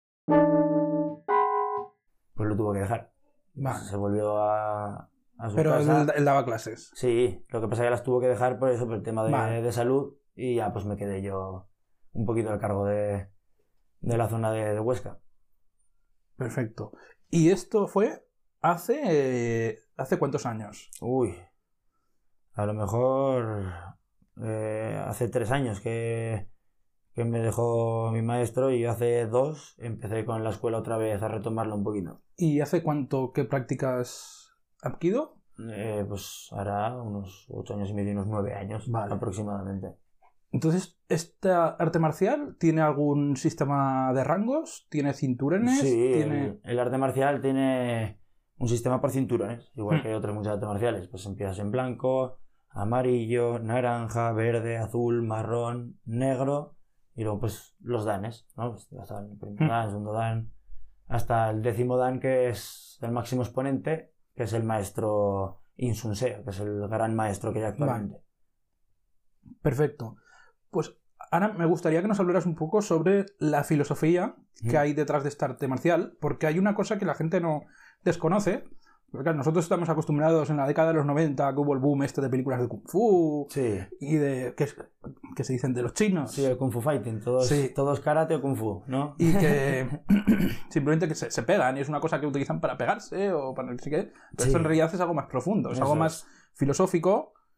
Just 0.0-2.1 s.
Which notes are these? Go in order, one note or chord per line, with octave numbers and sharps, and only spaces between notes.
E3 D4 D#4 A4 D5 A5
G#4 F#5 G5 B5 C6